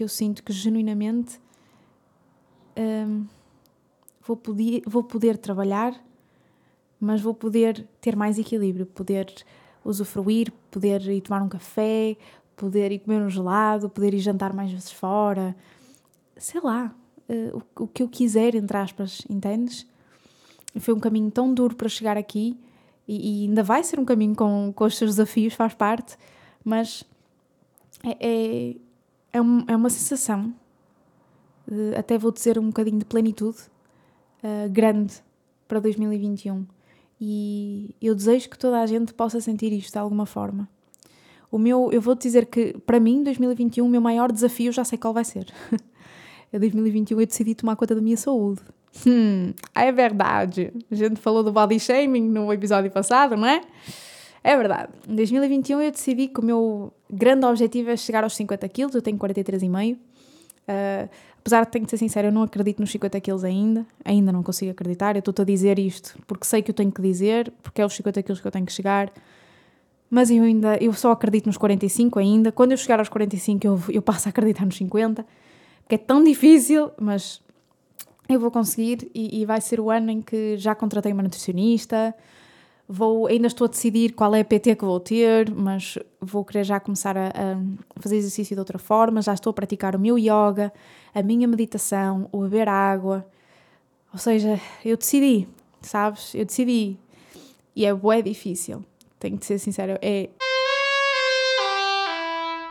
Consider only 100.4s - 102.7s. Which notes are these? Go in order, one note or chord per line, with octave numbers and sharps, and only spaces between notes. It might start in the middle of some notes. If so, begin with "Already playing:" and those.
Already playing: C5
C#5
C5
G4
E4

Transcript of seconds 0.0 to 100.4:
eu sinto que genuinamente hum, vou, poder, vou poder trabalhar, mas vou poder ter mais equilíbrio, poder usufruir, poder ir tomar um café, poder ir comer um gelado, poder ir jantar mais vezes fora, sei lá, uh, o, o, que eu quiser, entre aspas, entendes? Foi um caminho tão duro para chegar aqui e, e, ainda vai ser um caminho com, com os seus desafios, faz parte, mas é, é, é, um, é uma sensação, uh, até vou dizer um bocadinho de plenitude, uh, grande para 2021. E eu desejo que toda a gente possa sentir isto de alguma forma. O meu, eu vou dizer que para mim, 2021, o meu maior desafio já sei qual vai ser. em 2021 eu decidi tomar conta da minha saúde. Hum, é verdade. A gente falou do body shaming no episódio passado, não é? É verdade. Em 2021 eu decidi que o meu grande objetivo é chegar aos 50 quilos. Eu tenho 43,5. Uh, apesar de, tenho que ser sincera, eu não acredito nos 50 quilos ainda. Ainda não consigo acreditar. Eu estou-te a dizer isto porque sei que eu tenho que dizer, porque é os 50 quilos que eu tenho que chegar. Mas eu ainda, eu só acredito nos 45 ainda. Quando eu chegar aos 45 eu, eu passo a acreditar nos 50 que é tão difícil, mas eu vou conseguir e, e, vai ser o ano em que já contratei uma nutricionista. Vou, ainda estou a decidir qual é a PT que vou ter, mas vou querer já começar a, a fazer exercício de outra forma. Já estou a praticar o meu yoga, a minha meditação, o beber água. Ou seja, eu decidi, sabes? Eu decidi. E é bué difícil, tenho de ser sincera. É,